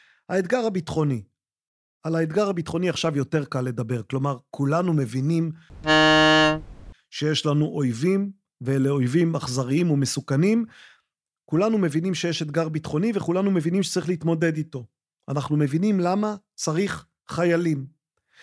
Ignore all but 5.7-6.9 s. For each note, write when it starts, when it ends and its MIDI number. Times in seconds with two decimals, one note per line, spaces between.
5.87 6.54 51